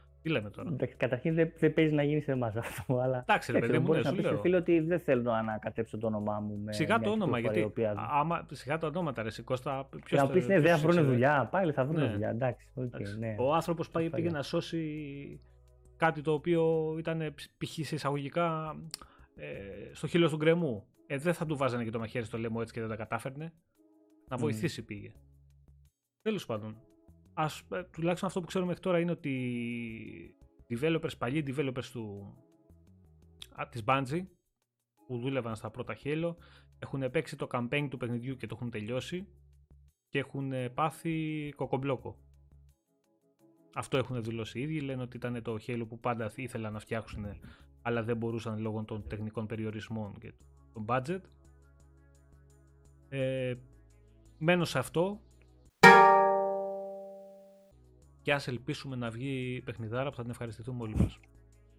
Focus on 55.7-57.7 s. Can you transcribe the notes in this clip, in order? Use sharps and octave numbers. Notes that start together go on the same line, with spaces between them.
G3 A#4 G#5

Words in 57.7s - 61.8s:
και ας ελπίσουμε να βγει παιχνιδάρα που θα την ευχαριστηθούμε όλοι μας.